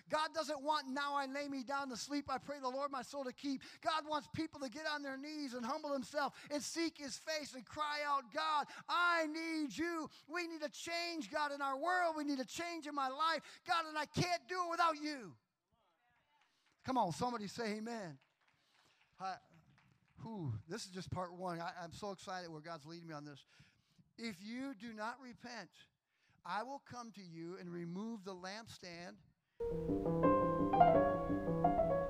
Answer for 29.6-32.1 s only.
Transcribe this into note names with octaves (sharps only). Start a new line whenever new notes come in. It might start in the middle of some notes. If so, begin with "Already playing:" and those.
Already playing: A#4
E3
G2
E3
G2 C5
E3
G2
G5
E3 F5
E5
G2 C#5
E3
G2
E3
G2 F5
E3 E5
C#5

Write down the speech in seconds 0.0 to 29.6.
God doesn't want now I lay me down to sleep. I pray the Lord my soul to keep. God wants people to get on their knees and humble themselves and seek his face and cry out, God, I need you. We need to change, God, in our world. We need to change in my life. God, and I can't do it without you. Come on, somebody say amen. I, whew, this is just part one. I, I'm so excited where God's leading me on this. If you do not repent, I will come to you and remove the lampstand